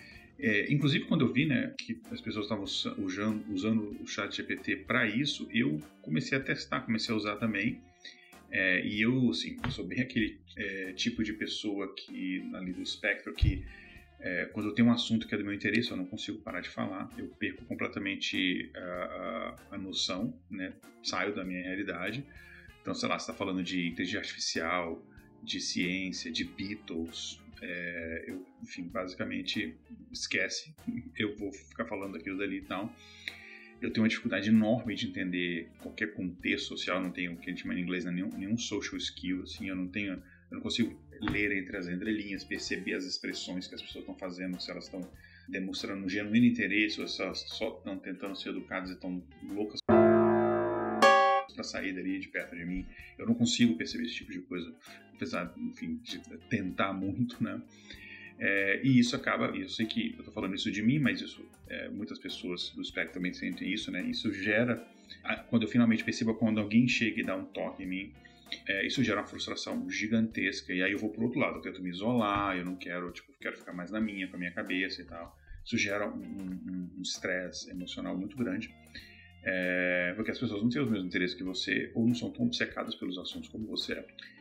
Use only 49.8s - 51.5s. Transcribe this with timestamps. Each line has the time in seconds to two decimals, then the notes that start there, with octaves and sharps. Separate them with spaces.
49.89 A1 F4 E5
51.02 G4 C#5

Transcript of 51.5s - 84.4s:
para sair dali de perto de mim. Eu não consigo perceber esse tipo de coisa, apesar, enfim, de tentar muito, né? É, e isso acaba, eu sei que eu estou falando isso de mim, mas isso é, muitas pessoas do espectro também sentem isso, né? Isso gera, quando eu finalmente percebo quando alguém chega e dá um toque em mim, é, isso gera uma frustração gigantesca. E aí eu vou pro outro lado, eu tento me isolar, eu não quero, tipo, quero ficar mais na minha, com a minha cabeça e tal. Isso gera um estresse um, um emocional muito grande. É, porque as pessoas não têm os mesmos interesses que você, ou não são tão obcecadas pelos assuntos como você é.